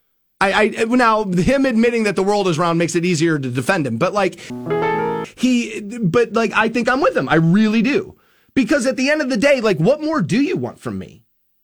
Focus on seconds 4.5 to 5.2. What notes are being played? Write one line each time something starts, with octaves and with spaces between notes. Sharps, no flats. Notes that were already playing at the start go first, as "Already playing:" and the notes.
Already playing: B2
E3 G#4
A4
A3
A#4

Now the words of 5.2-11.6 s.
he, but like I think I'm with him. I really do. Because at the end of the day, like, what more do you want from me?